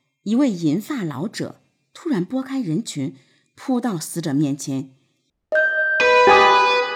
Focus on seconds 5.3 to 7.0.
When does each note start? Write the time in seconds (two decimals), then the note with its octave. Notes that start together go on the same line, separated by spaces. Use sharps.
5.52 D#5 G6
6.01 B4
6.27 G4 G#5 D#6 A6